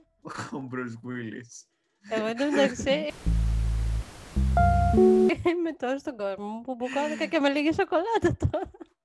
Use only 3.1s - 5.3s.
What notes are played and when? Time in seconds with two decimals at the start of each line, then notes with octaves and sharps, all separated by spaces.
3.26 A1
4.36 C2
4.57 F#2 F5
4.93 A3 F#4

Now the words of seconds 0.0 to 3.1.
Ο Μπρουζ Willis. Εγώ εν τω μεταξύ